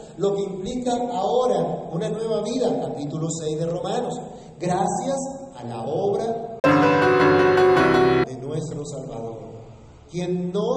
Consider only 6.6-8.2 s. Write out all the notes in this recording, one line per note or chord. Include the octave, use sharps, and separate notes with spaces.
A1 G2 D3 C5
B4
F#4
A1 G2 D3 F#4
F#4
F#4
C2 C3 E3 F#4
F#4